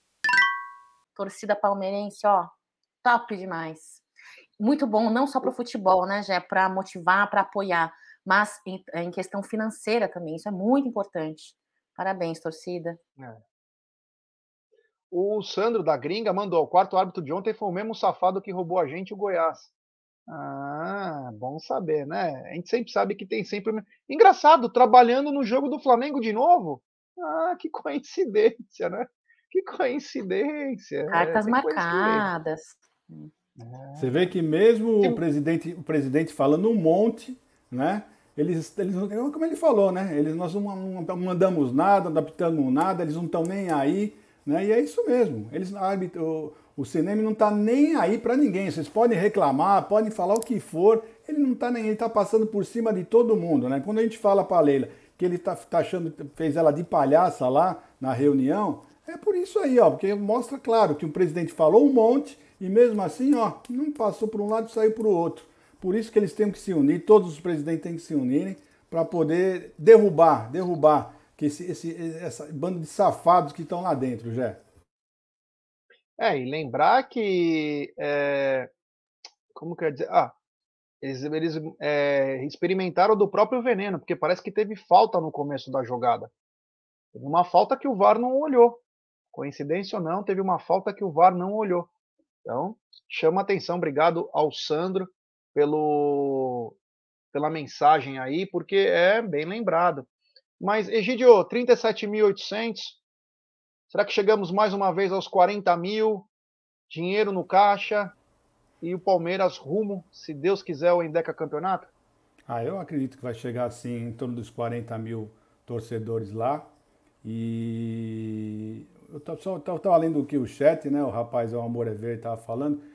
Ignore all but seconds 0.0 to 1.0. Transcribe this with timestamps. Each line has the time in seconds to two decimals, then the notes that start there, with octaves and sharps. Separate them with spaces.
0.24 A6
0.29 B5
0.33 G6
0.37 B6
0.42 C#6